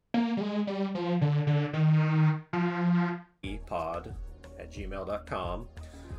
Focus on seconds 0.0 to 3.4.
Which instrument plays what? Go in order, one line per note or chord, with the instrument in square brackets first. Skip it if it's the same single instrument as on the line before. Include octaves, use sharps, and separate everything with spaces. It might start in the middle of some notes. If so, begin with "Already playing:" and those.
[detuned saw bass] A#3
G3
G#3
G3
F3
D3
D3
D#3
F3